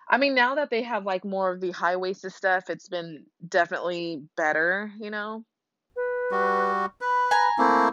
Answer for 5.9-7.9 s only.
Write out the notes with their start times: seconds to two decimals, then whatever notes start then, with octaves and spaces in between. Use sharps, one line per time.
5.96 B4
6.31 G3 F#4
7.01 B4 B5
7.31 G#5 A#5
7.58 A3 A#3 C4 E4